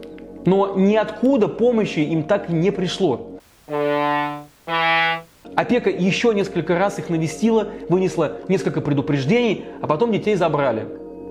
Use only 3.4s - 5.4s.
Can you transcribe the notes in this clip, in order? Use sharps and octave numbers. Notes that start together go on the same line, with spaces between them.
D3
E3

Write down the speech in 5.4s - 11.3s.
Опека еще несколько раз их навестила, вынесла несколько предупреждений, а потом детей забрали.